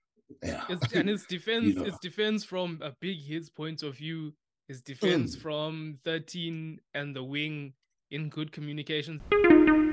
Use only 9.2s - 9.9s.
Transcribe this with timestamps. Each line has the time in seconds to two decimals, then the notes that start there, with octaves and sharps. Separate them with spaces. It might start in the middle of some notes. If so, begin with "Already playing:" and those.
9.32 G#4
9.44 F4
9.50 D#4
9.67 D#4